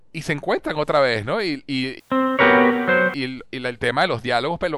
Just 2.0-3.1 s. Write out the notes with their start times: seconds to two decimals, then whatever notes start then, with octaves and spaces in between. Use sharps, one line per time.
2.12 C4
2.39 B3 F#4 G4 A#4 B4 C#5
2.88 F#3 C5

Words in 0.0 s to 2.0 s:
y se encuentran otra vez, ¿no? Y,